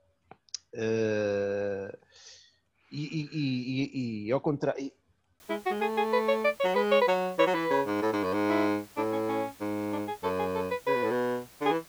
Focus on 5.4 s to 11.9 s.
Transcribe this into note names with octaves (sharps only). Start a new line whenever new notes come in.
G#3 E4
F#4
G#3
A3 G#4
G#4
B4
C#5
D5
C#5
F#3
G#3 B4
C#5
B4
F#3 C#5
E3 C#5
F#3
E3 B4
C#3
G#2
A2
G#2
F#2
G#2
E4
A2 D4
C#4
C#4
G#2
D4
G#4
F#2 A4
G#4
A4
B4
C#3 B4
B2
A2
B2
D3
G#4
E3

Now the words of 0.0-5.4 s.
Uh, e, e, e, ao, contrário,